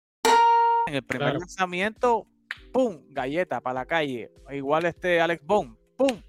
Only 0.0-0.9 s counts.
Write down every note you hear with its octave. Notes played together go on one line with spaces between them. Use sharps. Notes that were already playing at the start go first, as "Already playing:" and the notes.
A#4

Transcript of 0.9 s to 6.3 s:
En el primer Claro. lanzamiento, ¡pum! Galleta para la calle. Igual este Alex Bond, ¡pum!